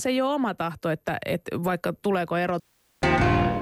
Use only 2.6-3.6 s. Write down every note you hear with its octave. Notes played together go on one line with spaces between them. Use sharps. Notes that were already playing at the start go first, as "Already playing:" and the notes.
D#2 C3 F3 C4
D#1 A#1 G2 C#3 F4